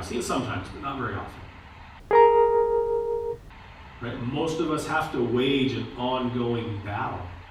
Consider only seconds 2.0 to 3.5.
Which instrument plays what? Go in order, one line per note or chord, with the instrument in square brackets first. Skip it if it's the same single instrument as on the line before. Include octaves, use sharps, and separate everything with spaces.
[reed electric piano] G#4 A#4 A#5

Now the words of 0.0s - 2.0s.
See it sometimes, but not very often.